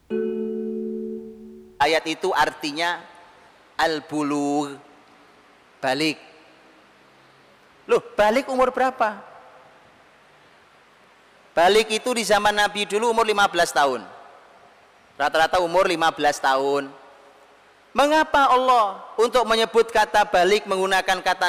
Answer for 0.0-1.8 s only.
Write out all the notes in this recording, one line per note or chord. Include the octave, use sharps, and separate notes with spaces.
A3 F#4 A4